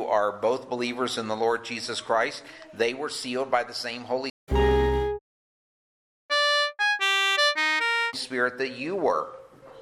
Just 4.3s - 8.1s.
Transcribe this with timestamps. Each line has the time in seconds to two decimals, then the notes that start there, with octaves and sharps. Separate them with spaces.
4.51 C2 G#4 A#5
6.31 D5
6.79 G#5
7.01 G4
7.38 D5
7.56 D#4
7.80 A#4